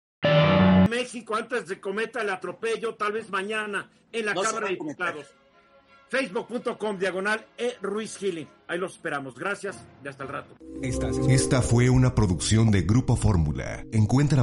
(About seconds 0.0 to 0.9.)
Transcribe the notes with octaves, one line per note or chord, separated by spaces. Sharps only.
D#3 D5
F#2
F#2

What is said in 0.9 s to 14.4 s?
México antes de cometa el atropello, tal vez mañana en la Cámara de Diputados facebook.com diagonal e Ruiz Gili. Ahí los esperamos. Gracias y hasta el rato. Esta fue una producción de Grupo Fórmula. Encuentra